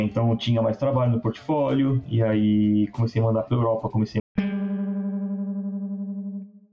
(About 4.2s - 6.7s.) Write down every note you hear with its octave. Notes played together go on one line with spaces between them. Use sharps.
G3 G#3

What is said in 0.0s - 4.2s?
Então eu tinha mais trabalho no portfólio, e aí comecei a mandar pra Europa, comecei